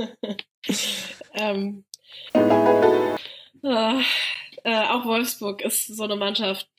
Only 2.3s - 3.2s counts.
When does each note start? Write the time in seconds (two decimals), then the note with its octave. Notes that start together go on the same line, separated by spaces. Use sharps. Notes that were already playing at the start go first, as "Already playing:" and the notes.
2.35 A2 G#3 B3 D#4
2.50 E4 G#4
2.66 G#4 B4
2.82 F#4 A4